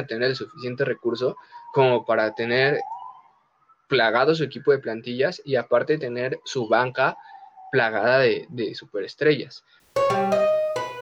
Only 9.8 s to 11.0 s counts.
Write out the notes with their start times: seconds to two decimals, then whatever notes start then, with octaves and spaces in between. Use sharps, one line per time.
9.96 C#5
10.10 G3
10.32 D#5
10.76 B4